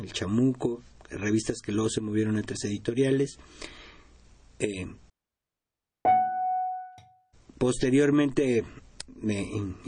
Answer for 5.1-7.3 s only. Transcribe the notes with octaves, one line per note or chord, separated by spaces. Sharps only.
F#5